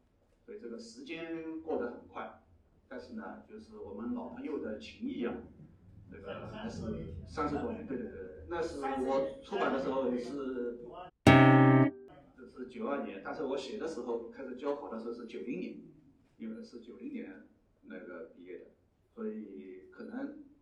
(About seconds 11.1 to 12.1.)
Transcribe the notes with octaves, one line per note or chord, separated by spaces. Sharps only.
C3 C#4 D#4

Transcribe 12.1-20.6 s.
这是九二年，但是我写的时候开始交稿的时候是九零年，因为是九零年那个毕业的，所以可能